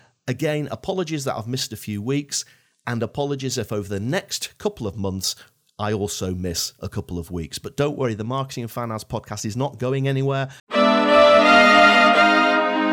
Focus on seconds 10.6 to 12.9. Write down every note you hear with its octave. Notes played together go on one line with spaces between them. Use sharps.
G#3 B3 D4 D5 E5
D5 E5
D#5 F5
G#3 C4 D#4 D#5 F5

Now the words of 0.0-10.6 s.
again, apologies that I've missed a few weeks. And apologies if over the next couple of months I also miss a couple of weeks. But don't worry, the Marketing and Finance podcast is not going anywhere.